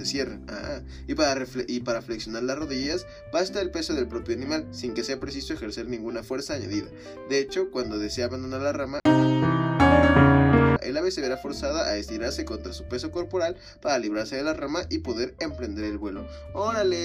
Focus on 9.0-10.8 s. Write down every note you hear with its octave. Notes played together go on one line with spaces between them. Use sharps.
C3 D#4
E3
E2 C#4
D4
C#4
C#3
A#3